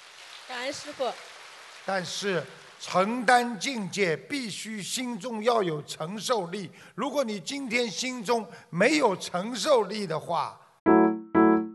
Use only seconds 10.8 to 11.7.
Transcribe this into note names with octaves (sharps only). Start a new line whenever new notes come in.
F#3 A3 E4
F#3 A3 E4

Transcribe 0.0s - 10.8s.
感恩师傅。但是。承担境界必须心中要有承受力。如果你今天心中没有承受力的话，